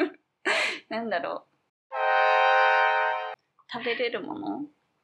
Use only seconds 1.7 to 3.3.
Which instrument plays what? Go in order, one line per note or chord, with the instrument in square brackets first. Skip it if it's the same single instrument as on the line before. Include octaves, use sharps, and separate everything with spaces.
[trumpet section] A4 C5 D#5 F#5 G5 A#5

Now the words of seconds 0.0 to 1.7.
なんだろ